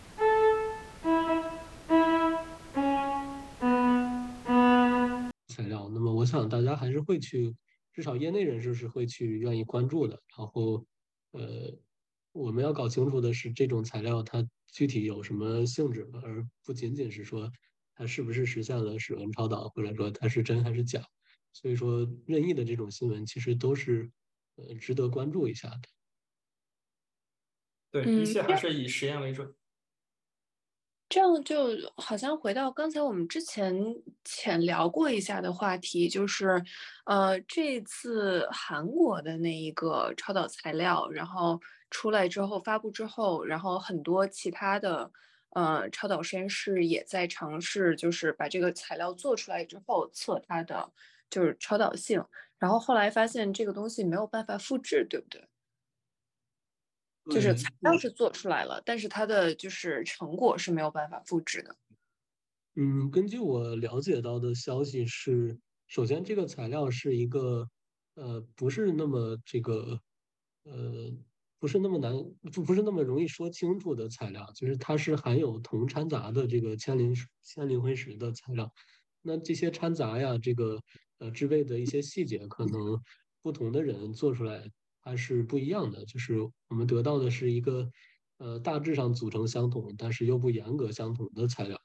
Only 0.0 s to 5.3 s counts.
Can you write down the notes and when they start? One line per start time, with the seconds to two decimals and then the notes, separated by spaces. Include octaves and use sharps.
0.18 A4
1.05 E4
1.90 E4
2.76 C#4
3.61 B3
4.47 B3